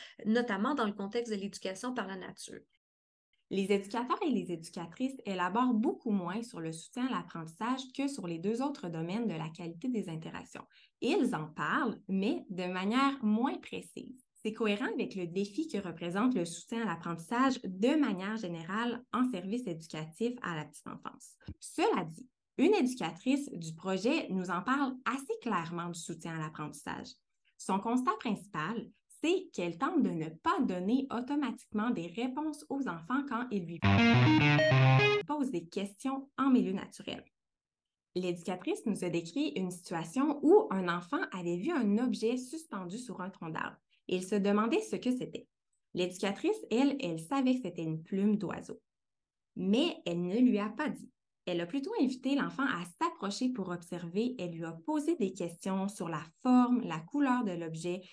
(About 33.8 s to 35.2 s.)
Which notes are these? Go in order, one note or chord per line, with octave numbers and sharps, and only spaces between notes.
G2
A#3
B2
D#4
D3
D#5
C3
G#4